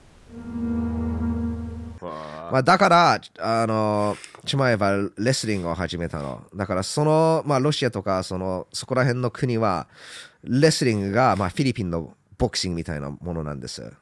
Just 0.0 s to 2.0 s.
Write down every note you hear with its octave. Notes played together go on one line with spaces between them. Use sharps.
E2 G#2 A#3